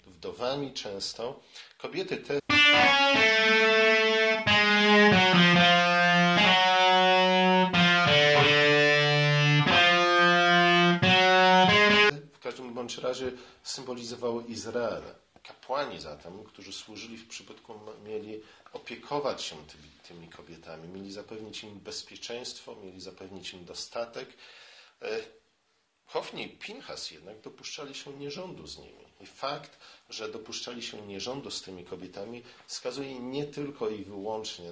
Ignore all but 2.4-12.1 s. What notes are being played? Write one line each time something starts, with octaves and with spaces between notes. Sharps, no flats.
D4
B3
C#4
A3
G#3
F#3
F3
F3
G#3
F#3
F3
D3
C#3
D3
F#3
F3
F#3
G#3
G#3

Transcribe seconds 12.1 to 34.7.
w każdym bądź razie symbolizowały Izrael. Kapłani zatem, którzy służyli w przybytku, mieli opiekować się tymi, tymi kobietami, mieli zapewnić im bezpieczeństwo, mieli zapewnić im dostatek. Hofni i Pinchas jednak dopuszczali się nierządu z nimi. I fakt, że dopuszczali się nierządu z tymi kobietami, wskazuje nie tylko i wyłącznie